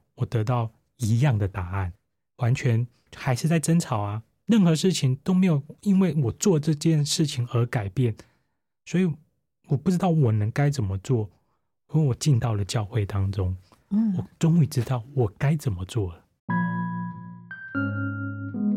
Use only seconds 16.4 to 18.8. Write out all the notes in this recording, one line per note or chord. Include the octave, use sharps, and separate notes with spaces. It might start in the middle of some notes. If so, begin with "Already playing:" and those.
A#2 F3 B5 G#6
G6
G#2 C#4 F6
G#3 B3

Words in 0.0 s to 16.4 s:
我得到一样的答案，完全还是在争吵啊！任何事情都没有因为我做这件事情而改变，所以我不知道我能该怎么做。因为我进到了教会当中，嗯，我终于知道我该怎么做了。